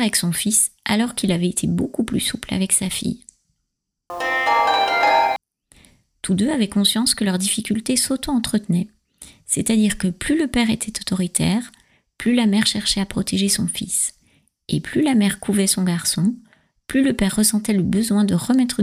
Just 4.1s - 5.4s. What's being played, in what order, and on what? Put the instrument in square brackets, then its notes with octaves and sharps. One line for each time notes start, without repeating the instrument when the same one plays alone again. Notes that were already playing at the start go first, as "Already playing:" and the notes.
Already playing: [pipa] F3
C4
A#3 G#5
G5
G3
F5
C3 G#5
G5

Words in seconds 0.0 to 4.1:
avec son fils, alors qu'il avait été beaucoup plus souple avec sa fille.